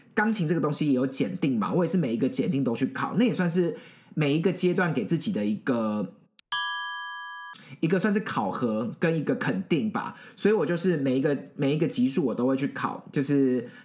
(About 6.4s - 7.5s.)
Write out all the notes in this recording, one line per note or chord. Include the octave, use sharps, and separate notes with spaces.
B5 D6 G#6 G7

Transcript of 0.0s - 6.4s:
钢琴这个东西也有检定嘛，我也是每一个检定都去考，那也算是每一个阶段给自己的一个。